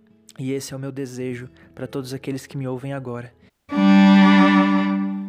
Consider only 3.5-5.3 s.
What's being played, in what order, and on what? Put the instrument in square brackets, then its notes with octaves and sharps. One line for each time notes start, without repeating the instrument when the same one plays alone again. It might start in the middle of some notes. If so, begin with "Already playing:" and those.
[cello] G3 D4